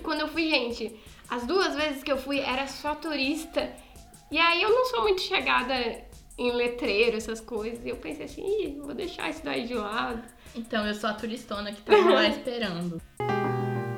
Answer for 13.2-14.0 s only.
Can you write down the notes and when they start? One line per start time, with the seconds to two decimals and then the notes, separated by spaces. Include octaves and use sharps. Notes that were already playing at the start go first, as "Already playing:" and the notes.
Already playing: B2 G#4
13.29 G#3 G4
13.44 B2
13.59 G#3
13.75 A#2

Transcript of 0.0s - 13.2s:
Quando eu fui, gente, as duas vezes que eu fui era só turista. E aí eu não sou muito chegada em letreiro, essas coisas. E eu pensei assim, Ih, vou deixar isso daí de lado. Então eu sou a turistona que tava lá esperando.